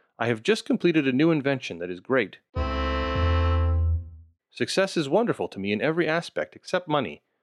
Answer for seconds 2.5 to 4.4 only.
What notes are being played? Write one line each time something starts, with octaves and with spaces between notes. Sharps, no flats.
C#2 A3 C4 E4
E2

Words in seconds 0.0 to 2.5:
I have just completed a new invention that is great.